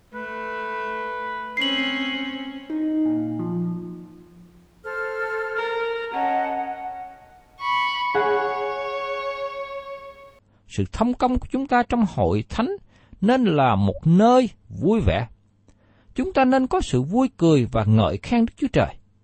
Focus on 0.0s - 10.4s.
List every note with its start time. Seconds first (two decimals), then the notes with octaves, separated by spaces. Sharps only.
0.14 A3 B4
1.57 C4 C#4 C7 F#7
2.70 D#4
3.05 A#2
3.39 F3
4.84 A4 C5 F6
5.56 A#4
6.14 C#4 D#5 F#5 A5
7.60 B5 C#6
8.14 G#4 C#5 F#5